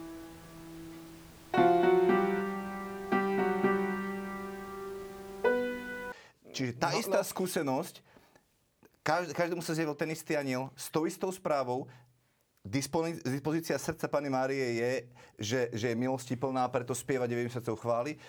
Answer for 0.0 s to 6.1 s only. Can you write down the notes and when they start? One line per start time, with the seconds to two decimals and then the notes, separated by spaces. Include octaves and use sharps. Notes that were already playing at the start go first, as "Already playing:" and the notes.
Already playing: E3
1.54 F#4
1.57 F3 F4
1.83 F#3 F#4
2.09 G3 G4
3.12 G3 G4
3.38 F#3 F#4
3.63 G3 G4
5.44 B3 B4